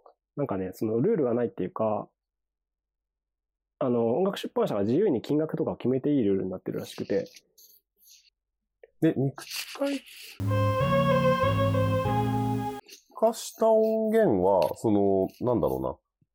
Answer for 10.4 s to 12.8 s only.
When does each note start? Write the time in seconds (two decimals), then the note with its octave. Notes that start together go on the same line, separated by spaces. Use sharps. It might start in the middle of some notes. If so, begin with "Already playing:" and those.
Already playing: G#2 G3 C#4
10.49 C5
10.80 C#3 F3 A#3 C#5
11.12 C5
11.43 G#2 E3 G#3 C4 C#5
11.74 C5
12.05 A#2 G#3 C4 G#4
12.36 G#4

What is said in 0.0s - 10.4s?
なんかね、そのルールがないっていうか、あの、音楽出版社が自由に金額とかを決めていいルールになってるらしくて、で、肉体